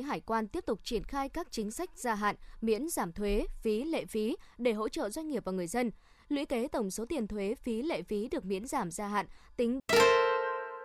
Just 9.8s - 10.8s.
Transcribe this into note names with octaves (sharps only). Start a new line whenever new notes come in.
A4 A#4 C5 E5